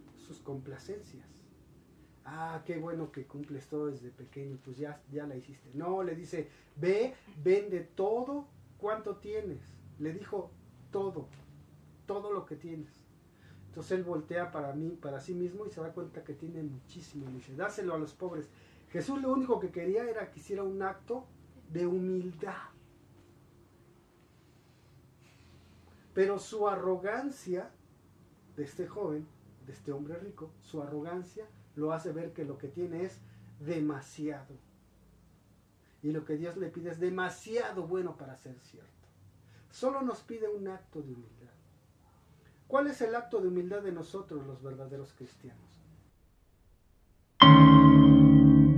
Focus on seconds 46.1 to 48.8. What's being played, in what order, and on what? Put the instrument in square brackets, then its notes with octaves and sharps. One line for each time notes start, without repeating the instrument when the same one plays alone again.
[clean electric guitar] D2 D#3 C#4 C6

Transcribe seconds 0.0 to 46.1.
sus complacencias. Ah, qué bueno que cumples todo desde pequeño, pues ya, ya la hiciste. No, le dice, ve, vende todo cuanto tienes. Le dijo todo, todo lo que tienes. Entonces él voltea para mí, para sí mismo y se da cuenta que tiene muchísimo y dice, dáselo a los pobres. Jesús lo único que quería era que hiciera un acto de humildad. Pero su arrogancia de este joven, de este hombre rico, su arrogancia lo hace ver que lo que tiene es demasiado. Y lo que Dios le pide es demasiado bueno para ser cierto. Solo nos pide un acto de humildad. ¿Cuál es el acto de humildad de nosotros los verdaderos cristianos?